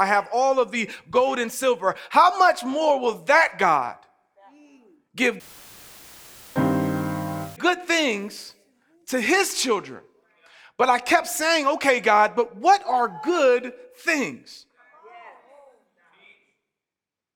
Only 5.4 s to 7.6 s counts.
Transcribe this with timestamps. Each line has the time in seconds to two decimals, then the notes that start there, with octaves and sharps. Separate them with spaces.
6.56 G2 D#3 C4